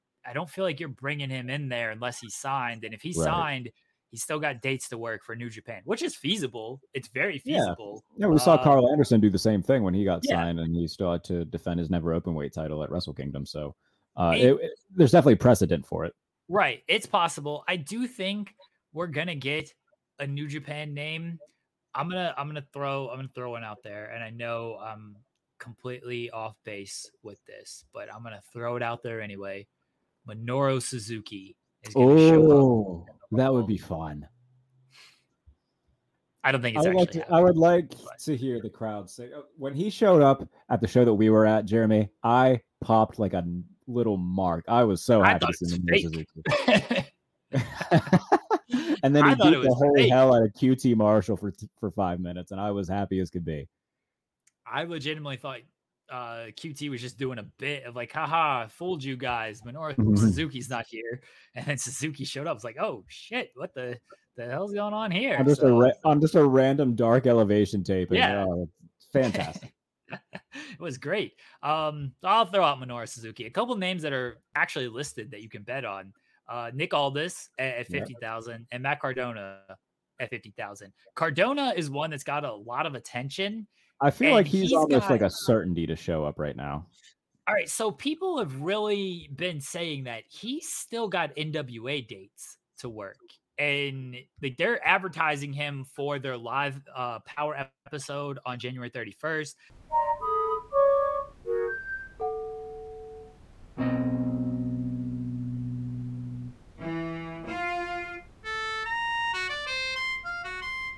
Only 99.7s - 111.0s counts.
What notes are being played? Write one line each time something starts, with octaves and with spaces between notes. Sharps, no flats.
D5 D#5 A#5 C6
G#4 A4 B5 D#6
C#5 D5 C#6 D6
F#4 G#4 A#4
G6
A4 F#5
B1 B2 C4 D#5
E3
F4
A4
A#5
F#4
D5
C5
C6
F5
F#4
C6